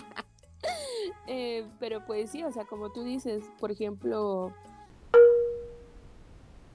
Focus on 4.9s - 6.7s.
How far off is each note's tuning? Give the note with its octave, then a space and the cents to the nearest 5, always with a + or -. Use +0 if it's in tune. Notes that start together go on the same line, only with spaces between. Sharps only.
A#4 +35